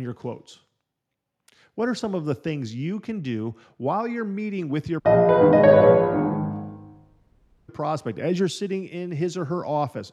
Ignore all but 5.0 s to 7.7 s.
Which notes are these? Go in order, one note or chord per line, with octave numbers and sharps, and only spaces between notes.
A#1 D#5
B4
G#2 D#3
D#5
C#5
A#1 B4
C#5
G#2 D#3